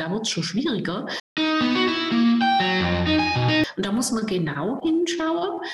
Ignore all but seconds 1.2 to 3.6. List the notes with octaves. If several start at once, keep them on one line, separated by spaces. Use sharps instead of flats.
D#4
B3
F#4
E4
A#3
G5
F#3
F2
D#4
G#5
B2
D#4